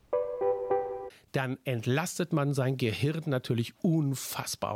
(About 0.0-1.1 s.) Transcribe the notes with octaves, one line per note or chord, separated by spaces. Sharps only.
B4 D5
G4 B4
G4 B4